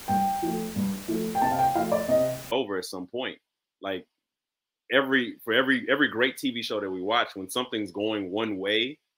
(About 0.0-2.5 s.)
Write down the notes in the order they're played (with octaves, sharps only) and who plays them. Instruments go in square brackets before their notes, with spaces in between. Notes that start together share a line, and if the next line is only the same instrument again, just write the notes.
[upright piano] G2 G5
F3 A3
G2
F3 A3
G5
C3 A5
F5
G5
F3 A3 F5
D5
C3 D#5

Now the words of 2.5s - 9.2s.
over at some point. Like every for every every great TV show that we watch, when something's going one way